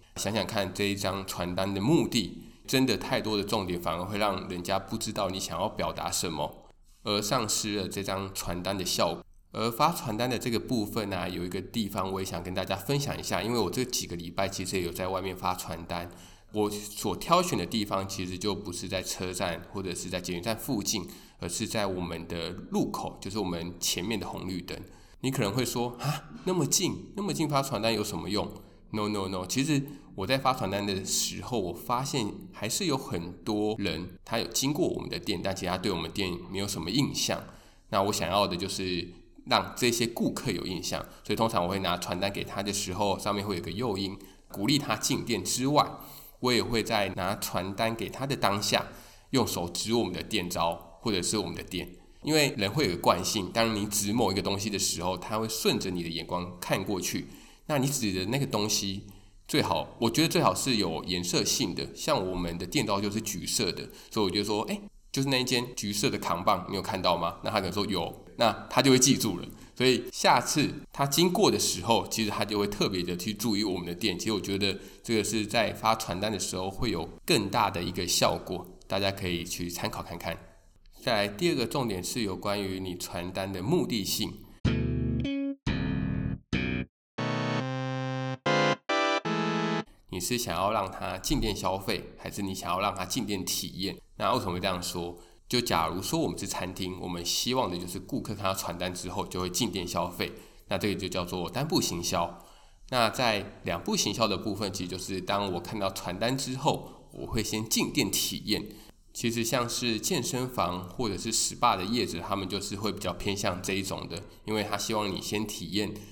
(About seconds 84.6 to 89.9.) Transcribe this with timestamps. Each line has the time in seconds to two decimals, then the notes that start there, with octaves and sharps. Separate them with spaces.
84.64 D2 B2 E3 A3
85.24 C#4
85.66 D#1 C2 F2
86.53 B1 F2 C#3
87.18 B2 D#3 A3 C#5
87.60 C3
88.46 D3 G#3 C4 F4 B4 C5
88.89 D4 E4 G4 B4 D5
89.25 E3 G#3 A3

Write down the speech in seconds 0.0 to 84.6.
想想看，这一张传单的目的，真的太多的重点，反而会让人家不知道你想要表达什么，而丧失了这张传单的效果。而发传单的这个部分呢、有一个地方我也想跟大家分享一下，因为我这几个礼拜其实也有在外面发传单，我所挑选的地方其实就不是在车站或者是在捷运站附近，而是在我们的路口，就是我们前面的红绿灯。你可能会说啊，那么近，那么近发传单有什么用？No no no，其实 我在发传单的时候，我发现还是有很多人他有经过我们的店，但其实他对我们店没有什么印象。那我想要的就是让这些顾客有印象，所以通常我会拿传单给他的时候，上面会有个诱因，鼓励他进店之外，我也会在拿传单给他的当下，用手指我们的店招或者是我们的店，因为人会有惯性，当你指某一个东西的时候，他会顺着你的眼光看过去。那你指的那个东西最好，我觉得最好是有颜色性的，像我们的店招就是橘色的，所以我就说，哎，就是那一间橘色的扛棒，你有看到吗？那他可能说有，那他就会记住了。所以下次他经过的时候，其实他就会特别的去注意我们的店。其实我觉得这个是在发传单的时候会有更大的一个效果，大家可以去参考看看。再来第二个重点是有关于你传单的目的性。